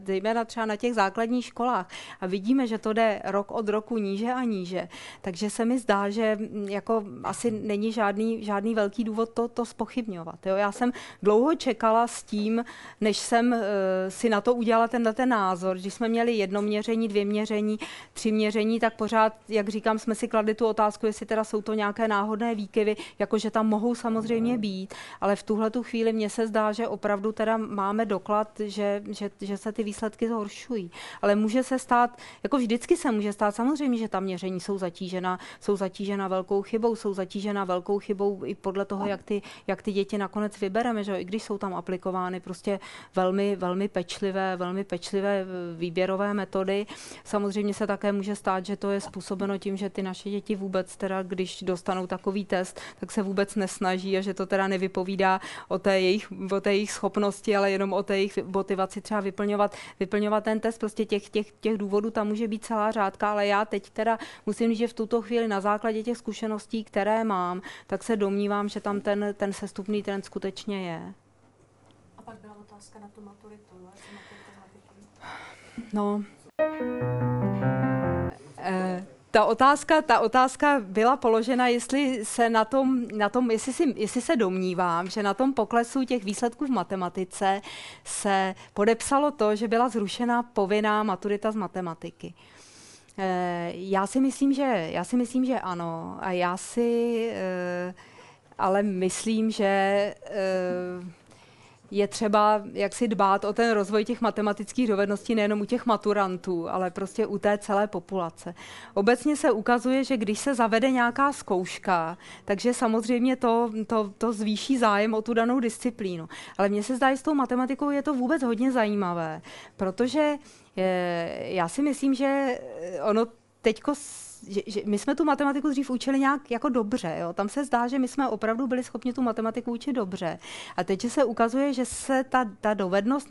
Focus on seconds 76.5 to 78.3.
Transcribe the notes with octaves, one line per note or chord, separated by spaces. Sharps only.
D#4 D#5
B3
B2
B2
G3
C3
C4
F2